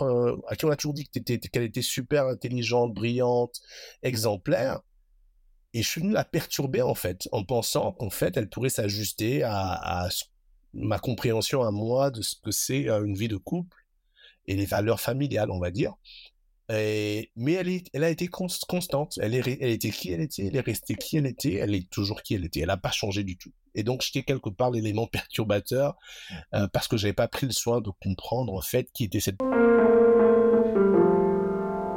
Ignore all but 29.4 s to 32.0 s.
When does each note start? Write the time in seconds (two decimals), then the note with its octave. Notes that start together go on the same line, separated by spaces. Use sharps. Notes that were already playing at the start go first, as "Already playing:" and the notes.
Already playing: C4
29.52 A#3
29.78 A3
29.85 A#3
30.19 A3
30.53 A3
30.75 G3
30.94 F3
30.97 G3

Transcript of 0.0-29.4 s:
euh, à qui on a toujours dit qu'elle était super intelligente, brillante, exemplaire. Et je suis venu la perturber, en fait, en pensant qu'en fait, elle pourrait s'ajuster à, à ma compréhension à moi de ce que c'est euh, une vie de couple et les valeurs familiales, on va dire. Et, mais elle, est, elle a été constante. Elle, est, elle était qui elle était, elle est restée qui elle était, elle est toujours qui elle était. Elle n'a pas changé du tout. Et donc, j'étais quelque part l'élément perturbateur euh, parce que j'avais pas pris le soin de comprendre en fait qui était cette